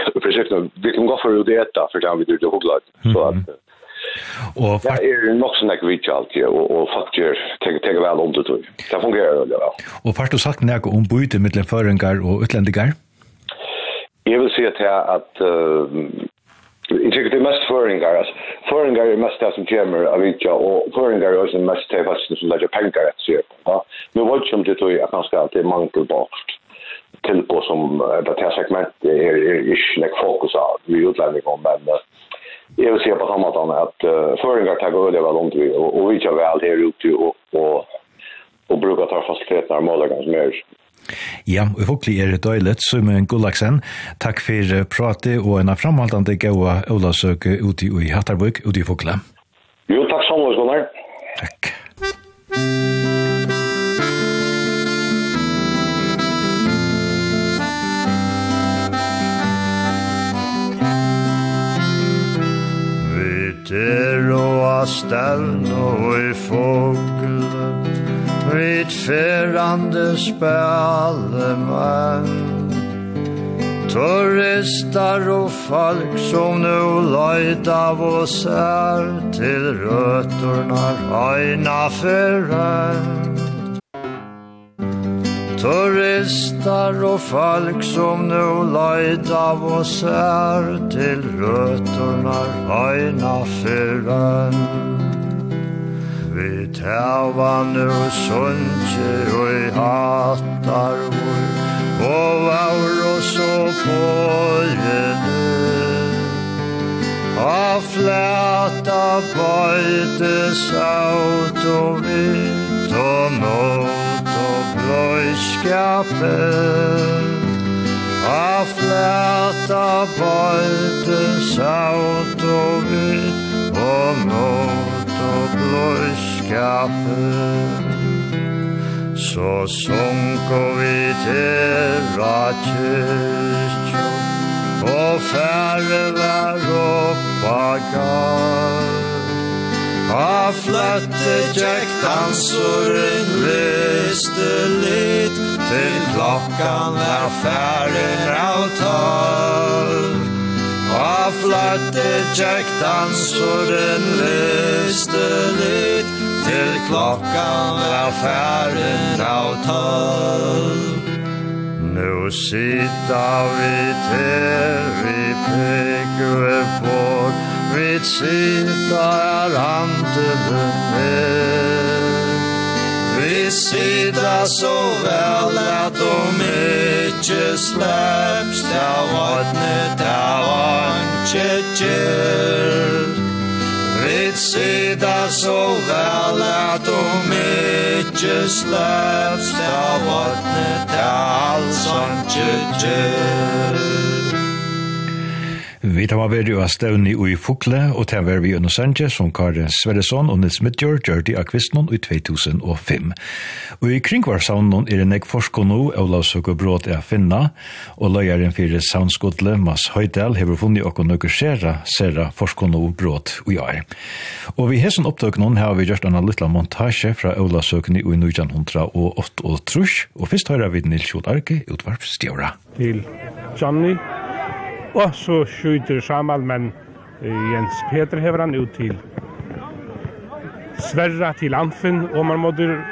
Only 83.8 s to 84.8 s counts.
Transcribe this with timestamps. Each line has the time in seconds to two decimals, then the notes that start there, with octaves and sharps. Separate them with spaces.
83.94 C#3
84.04 C3
84.13 G#2